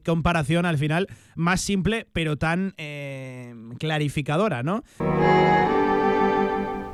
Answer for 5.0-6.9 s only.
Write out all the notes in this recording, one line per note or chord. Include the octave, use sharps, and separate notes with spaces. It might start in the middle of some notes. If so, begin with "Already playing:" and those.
Already playing: D#2 D#3 F#3 B3 E4
F#4 G#4
D3 G3 B3 G4 A4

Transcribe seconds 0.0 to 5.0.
comparación al final más simple, pero tan eh, clarificadora, ¿no?